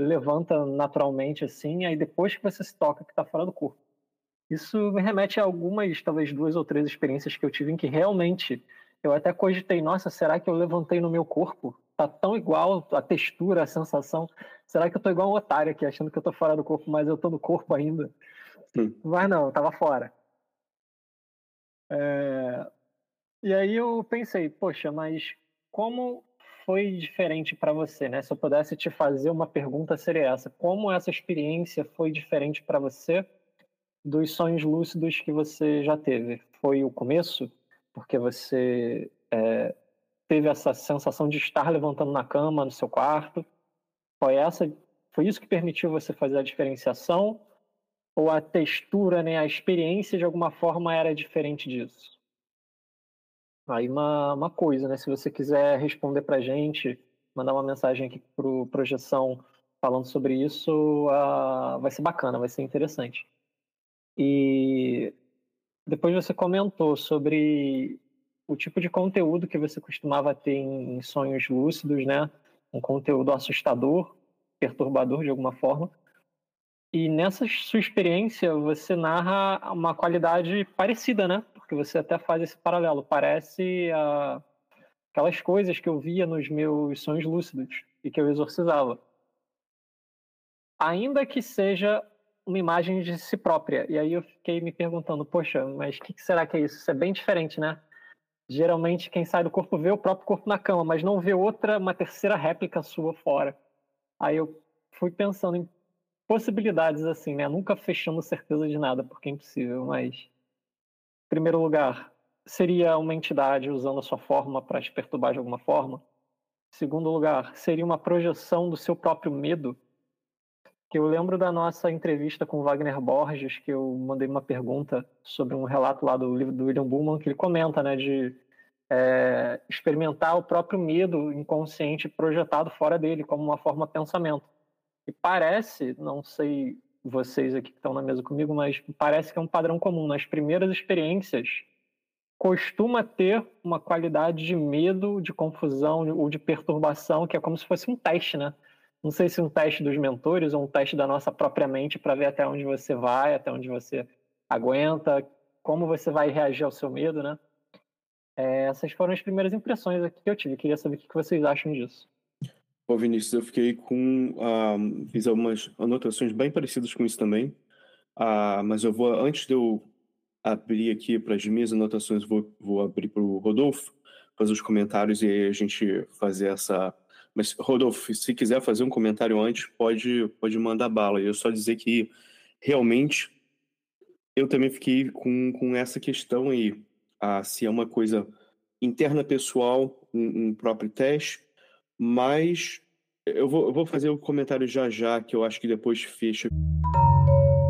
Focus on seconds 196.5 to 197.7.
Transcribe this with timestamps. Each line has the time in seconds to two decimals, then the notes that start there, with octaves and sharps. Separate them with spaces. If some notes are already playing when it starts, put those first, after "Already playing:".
Already playing: D#2 D#3
196.84 B5
196.94 F#2 C#3 A#5
197.27 C#5